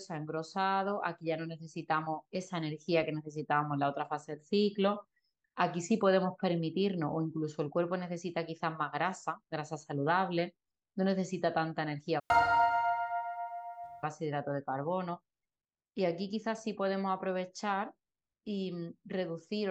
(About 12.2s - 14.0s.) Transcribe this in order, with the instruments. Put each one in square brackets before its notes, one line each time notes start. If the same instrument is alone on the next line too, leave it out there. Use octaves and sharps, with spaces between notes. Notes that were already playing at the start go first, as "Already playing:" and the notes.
[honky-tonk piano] F5 A#5 F6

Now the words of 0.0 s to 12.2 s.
se ha engrosado, aquí ya no necesitamos esa energía que necesitábamos en la otra fase del ciclo. Aquí sí podemos permitirnos, o incluso el cuerpo necesita quizás más grasa, grasa saludable, no necesita tanta energía